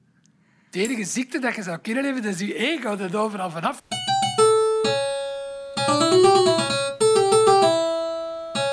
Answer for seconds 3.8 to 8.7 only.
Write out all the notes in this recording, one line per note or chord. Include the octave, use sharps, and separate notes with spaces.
F#5
G5
F#5
A4
C#4
C#4
D4
E4
F#4
G4
F#4
E4
C#4
C#4
A4
G4
A4
G4
E4
C#4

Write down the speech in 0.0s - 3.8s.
De enige ziekte dat je zou kunnen hebben, dat is je ego dat overal vanaf